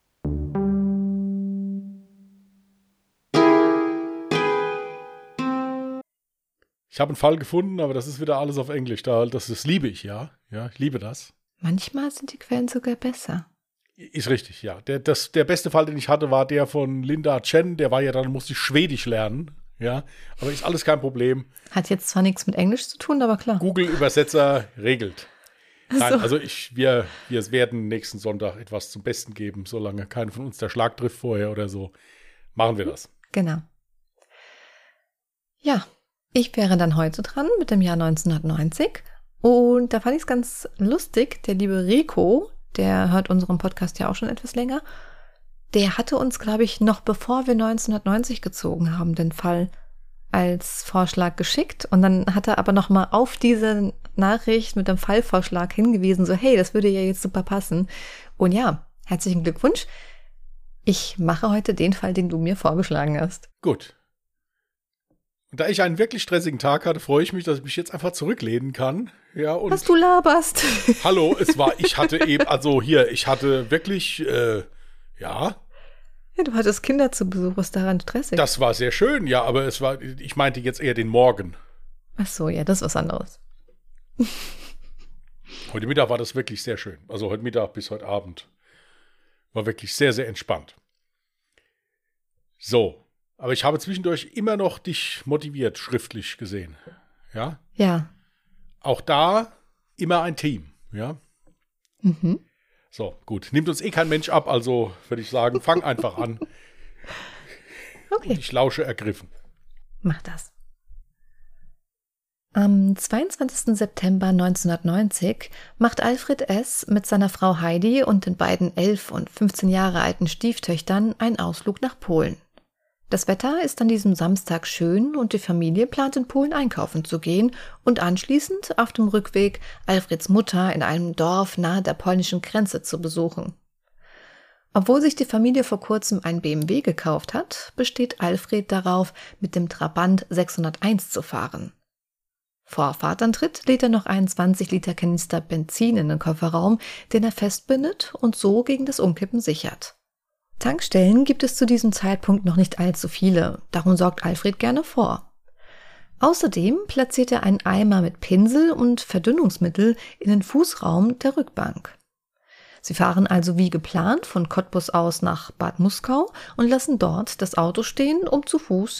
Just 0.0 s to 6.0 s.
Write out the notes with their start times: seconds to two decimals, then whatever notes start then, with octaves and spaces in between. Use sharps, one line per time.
0.25 D2
0.55 G3
3.34 E4 G4 G#4 A#4
4.31 G#4 B4 G5
5.39 C4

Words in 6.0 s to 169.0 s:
Ich habe einen Fall gefunden, aber das ist wieder alles auf Englisch. Da, das, das liebe ich, ja. Ja, ich liebe das. Manchmal sind die Quellen sogar besser. Ist richtig, ja. Der, das, der beste Fall, den ich hatte, war der von Linda Chen. Der war ja dann, musste ich Schwedisch lernen. Ja, aber ist alles kein Problem. Hat jetzt zwar nichts mit Englisch zu tun, aber klar. Google-Übersetzer regelt. Nein, so. also ich, wir, wir werden nächsten Sonntag etwas zum Besten geben, solange keiner von uns der Schlag trifft vorher oder so. Machen wir das. Genau. Ja, ich wäre dann heute dran mit dem Jahr 1990. Und da fand ich es ganz lustig. Der liebe Rico, der hört unseren Podcast ja auch schon etwas länger, der hatte uns, glaube ich, noch bevor wir 1990 gezogen haben, den Fall als Vorschlag geschickt. Und dann hat er aber noch mal auf diese Nachricht mit dem Fallvorschlag hingewiesen, so hey, das würde ja jetzt super passen. Und ja, herzlichen Glückwunsch. Ich mache heute den Fall, den du mir vorgeschlagen hast. Gut. Und da ich einen wirklich stressigen Tag hatte, freue ich mich, dass ich mich jetzt einfach zurücklehnen kann. Ja, und Was du laberst. hallo, es war, ich hatte eben, also hier, ich hatte wirklich, äh, ja, Ja, du hattest Kinder zu Besuch, was daran stressig? das war sehr schön, ja, aber es war, ich meinte jetzt eher den Morgen. Ach so, ja, das ist was anderes. Heute Mittag war das wirklich sehr schön. Also heute Mittag bis heute Abend. War wirklich sehr, sehr entspannt. So. Aber ich habe zwischendurch immer noch dich motiviert, schriftlich gesehen. Ja. Ja. Auch da immer ein Team. Ja. Mhm. So, gut. Nimmt uns eh kein Mensch ab, also würde ich sagen, fang einfach an. Okay, Ich lausche ergriffen. mach das. Am 22. September 1990 macht Alfred S. mit seiner Frau Heidi und den beiden 11 und 15 Jahre alten Stieftöchtern einen Ausflug nach Polen. Das Wetter ist an diesem Samstag schön und die Familie plant in Polen einkaufen zu gehen und anschließend auf dem Rückweg Alfreds Mutter in einem Dorf nahe der polnischen Grenze zu besuchen. Obwohl sich die Familie vor kurzem ein BMW gekauft hat, besteht Alfred darauf, mit dem Trabant 601 zu fahren. Vor Fahrtantritt lädt er noch einen 20 Liter Kanister Benzin in den Kofferraum, den er festbindet und so gegen das Umkippen sichert. Tankstellen gibt es zu diesem Zeitpunkt noch nicht allzu viele, darum sorgt Alfred gerne vor. Außerdem platziert er einen Eimer mit Pinsel und Verdünnungsmittel in den Fußraum der Rückbank. Sie fahren also wie geplant von Cottbus aus nach Bad Muskau und lassen dort das Auto stehen, um zu Fuß